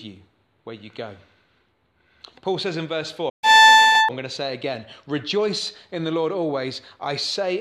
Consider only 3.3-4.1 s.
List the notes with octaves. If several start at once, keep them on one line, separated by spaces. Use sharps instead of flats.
A5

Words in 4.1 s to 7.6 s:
I'm going to say again Rejoice in the Lord always. I say